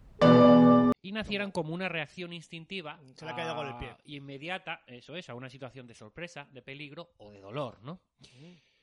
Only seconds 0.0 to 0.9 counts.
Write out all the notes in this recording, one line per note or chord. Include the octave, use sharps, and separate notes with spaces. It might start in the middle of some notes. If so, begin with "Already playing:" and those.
B2 E3 B3 G#4 D5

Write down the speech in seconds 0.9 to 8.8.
Y nacieran como una reacción instintiva Se le a- con el pie. inmediata, eso es, a una situación de sorpresa, de peligro o de dolor, ¿no?